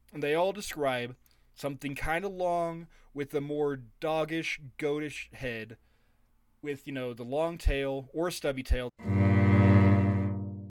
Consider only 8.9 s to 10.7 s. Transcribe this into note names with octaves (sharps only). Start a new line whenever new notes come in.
G2 A#2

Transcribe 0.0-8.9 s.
And they all describe something kind of long with a more doggish, goatish head, with, you know, the long tail or a stubby tail.